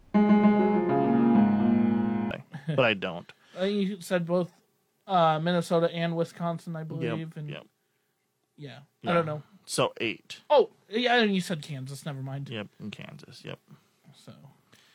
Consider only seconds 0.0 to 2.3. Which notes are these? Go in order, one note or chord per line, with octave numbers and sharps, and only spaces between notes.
G#3
G#3
G#3
F#3
F3
C#3
A#2
A#2
G#2
A#2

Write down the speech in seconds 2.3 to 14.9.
I but I don't. Uh, you said both uh, Minnesota and Wisconsin, I believe. Yep, and yep. yeah, I don't know. So eight. Oh, yeah, and you said Kansas. Never mind. Yep, in Kansas. Yep. So,